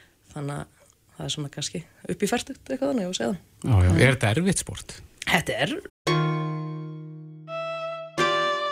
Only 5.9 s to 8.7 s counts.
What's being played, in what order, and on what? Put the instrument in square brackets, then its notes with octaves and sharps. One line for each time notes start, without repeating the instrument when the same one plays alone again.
[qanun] D#3 F4 C#6
[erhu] E5
[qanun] F4 G4 D6 [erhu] D5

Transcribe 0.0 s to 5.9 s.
þannig að það er svona kannski upp í færtugt eitthvað þannig, ég var að segja það Já, já. Er þetta erfitt sport? Þetta er,